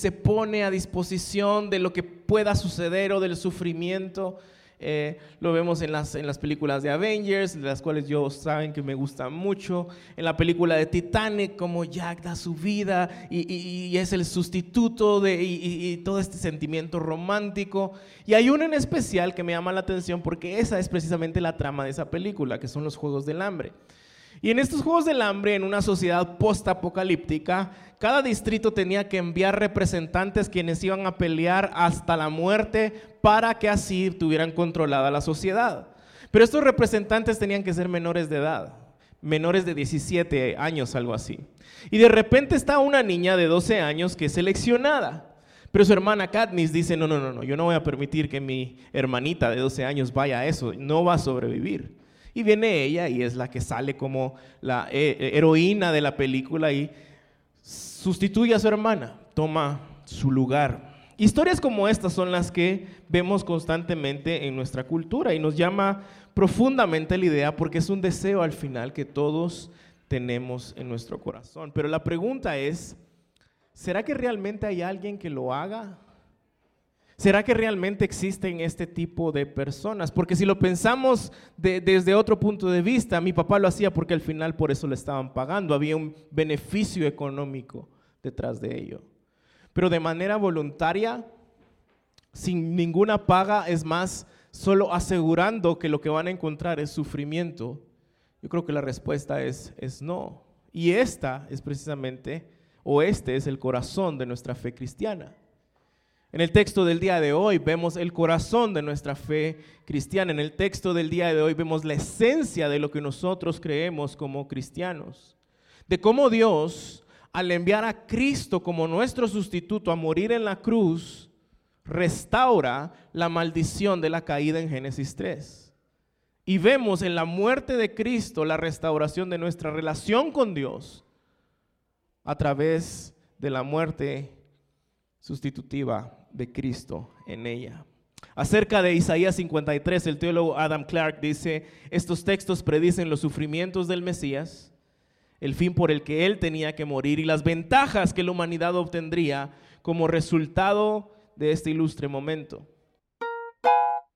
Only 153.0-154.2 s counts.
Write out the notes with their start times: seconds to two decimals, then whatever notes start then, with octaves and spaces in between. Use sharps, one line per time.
153.21 A#4
153.64 B4 F5 G#5 B5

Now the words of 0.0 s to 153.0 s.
se pone a disposición de lo que pueda suceder o del sufrimiento. Eh, lo vemos en las, en las películas de Avengers, de las cuales yo saben que me gustan mucho. En la película de Titanic, como Jack da su vida y, es el sustituto de, y, todo este sentimiento romántico. Y hay uno en especial que me llama la atención porque esa es precisamente la trama de esa película, que son los Juegos del Hambre. Y en estos Juegos del Hambre, en una sociedad post-apocalíptica, cada distrito tenía que enviar representantes quienes iban a pelear hasta la muerte para que así tuvieran controlada la sociedad. Pero estos representantes tenían que ser menores de edad, menores de 17 años, algo así. Y de repente está una niña de 12 años que es seleccionada. Pero su hermana Katniss dice, no, no, no, no, yo no voy a permitir que mi hermanita de 12 años vaya a eso, no va a sobrevivir. Y viene ella y es la que sale como la eh, heroína de la película y sustituye a su hermana, toma su lugar. Historias como estas son las que vemos constantemente en nuestra cultura y nos llama profundamente la idea porque es un deseo al final que todos tenemos en nuestro corazón. Pero la pregunta es, ¿será que realmente hay alguien que lo haga? ¿Será que realmente existen este tipo de personas? Porque si lo pensamos desde otro punto de vista, mi papá lo hacía porque al final por eso le estaban pagando, había un beneficio económico detrás de ello. Pero de manera voluntaria, sin ninguna paga, es más, solo asegurando que lo que van a encontrar es sufrimiento, yo creo que la respuesta es, es no. Y esta es precisamente, o este es el corazón de nuestra fe cristiana. En el texto del día de hoy vemos el corazón de nuestra fe cristiana. En el texto del día de hoy vemos la esencia de lo que nosotros creemos como cristianos. De cómo Dios, al enviar a Cristo como nuestro sustituto a morir en la cruz, restaura la maldición de la caída en Génesis 3. Y vemos en la muerte de Cristo la restauración de nuestra relación con Dios a través de la muerte sustitutiva de Cristo en ella. Acerca de Isaías 53, el teólogo Adam Clark dice, estos textos predicen los sufrimientos del Mesías, el fin por el que él tenía que morir y las ventajas que la humanidad obtendría como resultado de este ilustre momento.